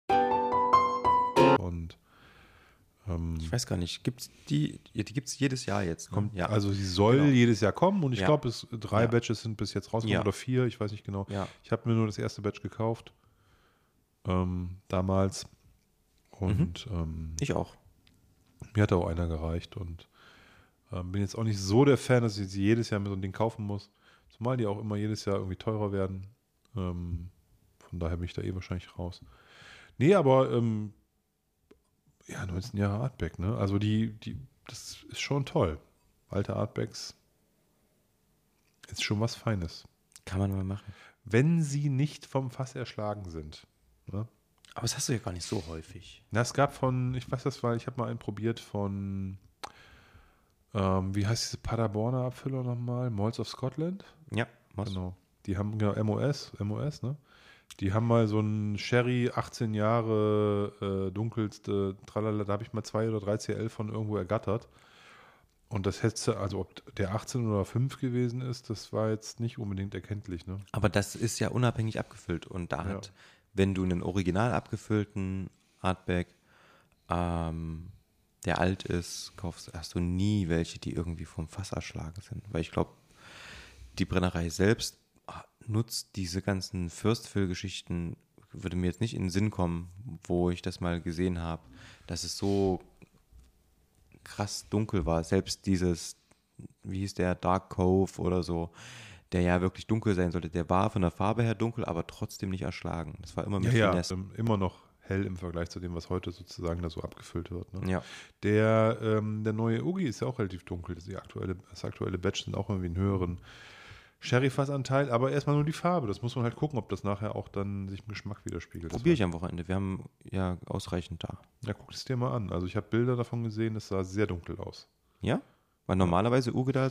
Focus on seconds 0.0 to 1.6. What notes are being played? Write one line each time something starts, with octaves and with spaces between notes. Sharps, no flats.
G3 B3 D4 G5
A5
B5
C6
B5
C#3 F3 A3 C4 A#5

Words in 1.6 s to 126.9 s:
und ähm, Ich weiß gar nicht, gibt's die, die gibt es jedes Jahr jetzt. Kommt, ja. also sie soll Genau. jedes Jahr kommen und ich Ja. glaube, es drei Ja. Batches sind bis jetzt rausgekommen oder vier, ich weiß nicht genau. Ja. Ich habe mir nur das erste Batch gekauft ähm, damals und ähm, Ich auch. mir hat auch einer gereicht und ähm, bin jetzt auch nicht so der Fan, dass ich sie jedes Jahr mir so ein Ding kaufen muss. Zumal die auch immer jedes Jahr irgendwie teurer werden. Ähm, von daher bin ich da eh wahrscheinlich raus. Nee, aber ähm, ja, 19 Jahre Artback, ne? Also die, die, das ist schon toll. Alte Artbacks ist schon was Feines. Kann man mal machen. Wenn sie nicht vom Fass erschlagen sind. Ne? Aber das hast du ja gar nicht so häufig. Na, es gab von, ich weiß das, weil ich habe mal einen probiert von, ähm, wie heißt diese Paderborner Abfüller nochmal? Malls of Scotland? Ja, was? Genau. Die haben, genau, MOS, MOS, ne? Die haben mal so einen Sherry 18 Jahre äh, dunkelste, tralala, da habe ich mal zwei oder drei CL von irgendwo ergattert. Und das hätte, also ob der 18 oder 5 gewesen ist, das war jetzt nicht unbedingt erkenntlich, ne? Aber das ist ja unabhängig abgefüllt. Und da Ja. hat, wenn du einen original abgefüllten Artback, ähm, der alt ist, kaufst, hast du nie welche, die irgendwie vom Fass erschlagen sind. Weil ich glaube, die Brennerei selbst nutzt diese ganzen First-Fill-Geschichten, würde mir jetzt nicht in den Sinn kommen, wo ich das mal gesehen habe, dass es so krass dunkel war. Selbst dieses, wie hieß der, Dark Cove oder so, der ja wirklich dunkel sein sollte, der war von der Farbe her dunkel, aber trotzdem nicht erschlagen. Das war immer mit Ja, ja, Finesse. ähm, immer noch hell im Vergleich zu dem, was heute sozusagen da so abgefüllt wird. Ne? Ja. Der, ähm, der neue Ugi ist ja auch relativ dunkel. Das, die aktuelle, das aktuelle Batch sind auch irgendwie einen höheren Sherry-Fassanteil, aber erstmal nur die Farbe. Das muss man halt gucken, ob das nachher auch dann sich im Geschmack widerspiegelt. Probiere ich am Wochenende. Wir haben ja ausreichend da. Ja, guck es dir mal an. Also ich habe Bilder davon gesehen, es sah sehr dunkel aus. Ja? Weil normalerweise Ugedal